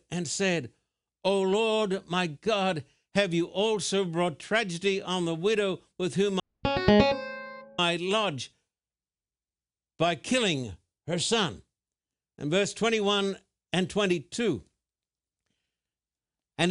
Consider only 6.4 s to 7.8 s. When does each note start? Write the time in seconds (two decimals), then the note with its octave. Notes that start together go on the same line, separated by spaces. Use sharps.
6.65 C#4
6.77 F#4
6.88 G#3
7.00 C#4
7.11 C5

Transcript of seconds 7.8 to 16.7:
I lodge by killing her son? And verse 21 and 22. And